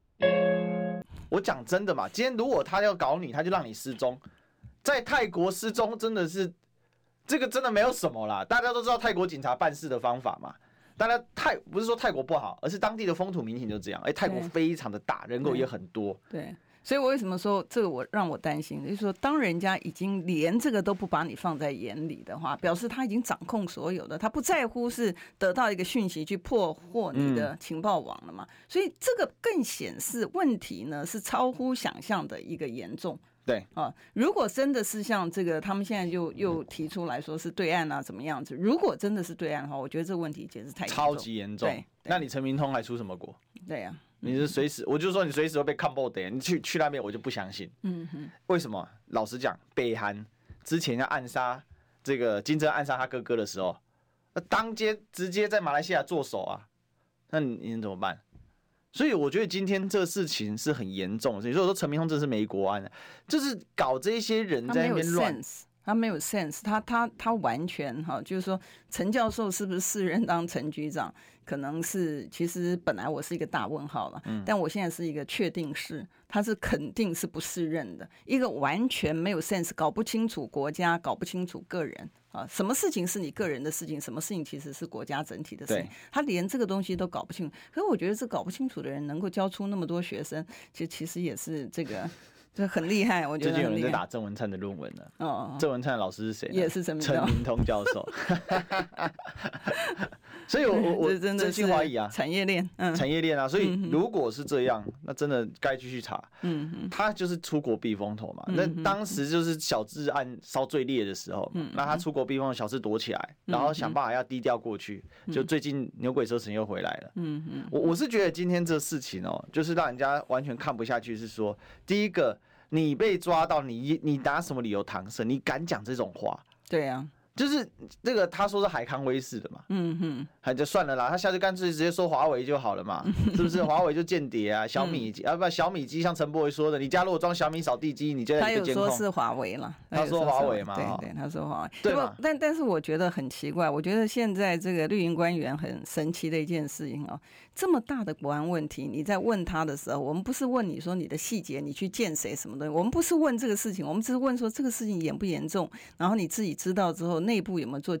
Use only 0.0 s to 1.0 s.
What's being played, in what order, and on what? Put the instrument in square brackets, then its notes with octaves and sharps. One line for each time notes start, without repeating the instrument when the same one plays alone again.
[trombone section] F3 G#3 [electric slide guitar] C5 C#5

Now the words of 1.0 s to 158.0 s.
我讲真的嘛，今天如果他要搞你，他就让你失踪，在泰国失踪真的是这个真的没有什么啦，大家都知道泰国警察办事的方法嘛。当然泰不是说泰国不好，而是当地的风土民情就这样。哎，泰国非常的大，人口也很多。对。所以，我为什么说这个我让我担心？就是说，当人家已经连这个都不把你放在眼里的话，表示他已经掌控所有的，他不在乎是得到一个讯息去破获你的情报网了嘛？所以，这个更显示问题呢是超乎想象的一个严重。对啊，如果真的是像这个，他们现在又又提出来说是对岸啊，怎么样子？如果真的是对岸的话，我觉得这个问题简直太超级严重。那你陈明通还出什么国？对呀。你是随时，我就说你随时会被看爆的。你去去那边，我就不相信。嗯哼，为什么？老实讲，北韩之前要暗杀这个金正暗杀他哥哥的时候，那当街直接在马来西亚做手啊，那你你怎么办？所以我觉得今天这个事情是很严重的事情。所以说陈明通这是没国安，就是搞这些人在那边乱。他没有 sense，他他他完全哈，就是说陈教授是不是适任当陈局长，可能是其实本来我是一个大问号了，嗯，但我现在是一个确定是，他是肯定是不适任的，一个完全没有 sense，搞不清楚国家，搞不清楚个人啊，什么事情是你个人的事情，什么事情其实是国家整体的事情，他连这个东西都搞不清楚，可是我觉得这搞不清楚的人能够教出那么多学生，其实其实也是这个。这很厉害，我觉得最近有人在打郑文灿的论文呢。哦，郑文灿老师是谁？也是陈明通教授。所以我，我我 真心怀疑啊，产业链，嗯产业链啊。所以，如果是这样，那真的该继续查。嗯嗯，他就是出国避风头嘛。那当时就是小智案烧最烈的时候，那他出国避风头，小智躲起来，然后想办法要低调过去。就最近牛鬼蛇神又回来了。嗯嗯，我我是觉得今天这事情哦，就是让人家完全看不下去。是说，第一个。你被抓到，你你拿什么理由搪塞？你敢讲这种话？对呀。就是这个，他说是海康威视的嘛，嗯哼，还就算了啦，他下次干脆直接说华为就好了嘛， 是不是？华为就间谍啊，小米机啊，不，小米机像陈柏维说的，你家如果装小米扫地机，你就他有说是华为了，他说华为嘛，对对，他说华为，对吧？但但是我觉得很奇怪，我觉得现在这个绿营官员很神奇的一件事情哦，这么大的国安问题，你在问他的时候，我们不是问你说你的细节，你去见谁什么东西，我们不是问这个事情，我们只是问说这个事情严不严重，然后你自己知道之后，内部有没有做。